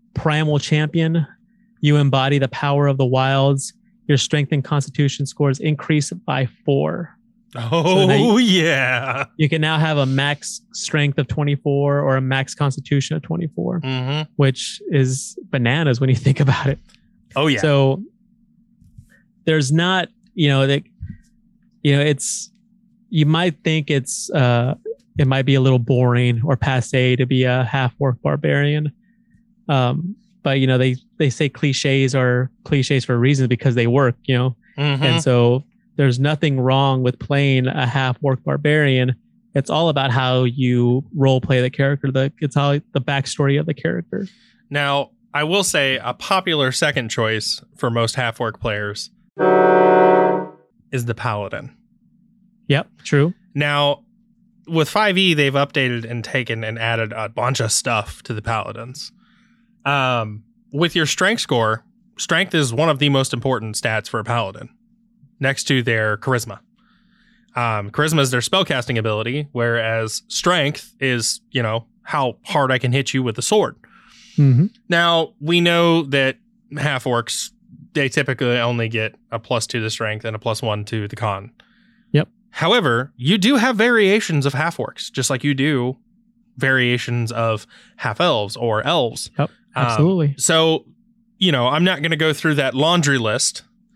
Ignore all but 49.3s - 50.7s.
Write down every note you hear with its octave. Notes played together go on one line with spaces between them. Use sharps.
D3 F#3 D#4 G4 B4